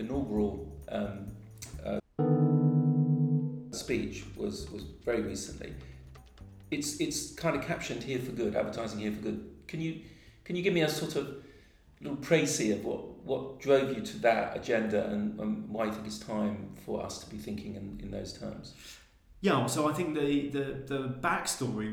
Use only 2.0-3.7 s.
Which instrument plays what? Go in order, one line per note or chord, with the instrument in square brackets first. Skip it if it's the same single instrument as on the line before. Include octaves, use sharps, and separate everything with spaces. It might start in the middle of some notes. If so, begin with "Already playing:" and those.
[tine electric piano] D3 D#3 B3 A4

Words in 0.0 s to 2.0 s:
Inaugural um, uh,